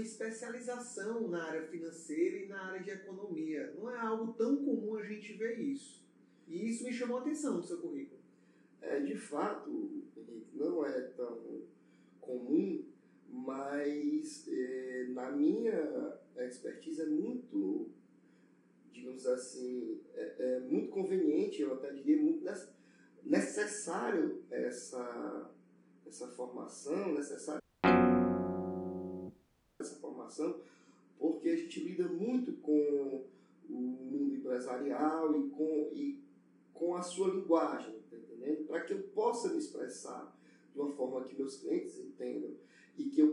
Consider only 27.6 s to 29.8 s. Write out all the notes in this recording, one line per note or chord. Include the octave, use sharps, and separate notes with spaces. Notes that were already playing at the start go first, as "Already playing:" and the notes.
G1 F#2 F3 F#3 B3